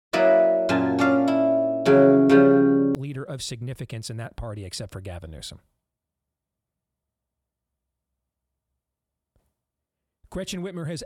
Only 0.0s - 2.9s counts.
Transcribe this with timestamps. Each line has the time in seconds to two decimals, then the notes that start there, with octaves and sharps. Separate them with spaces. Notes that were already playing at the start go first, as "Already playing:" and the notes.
0.13 F#3 A#3 E4 B4 D5 D#5
0.69 F#2 A#2 F4 G#5 A5
0.99 C#4 D4 D5 F5
1.28 E4
1.85 F2 C#3 E3 F#3
2.29 C#3 F3 G3